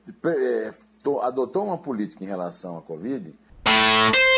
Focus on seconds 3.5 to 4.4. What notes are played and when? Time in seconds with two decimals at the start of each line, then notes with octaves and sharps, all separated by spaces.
3.66 A2
4.14 C5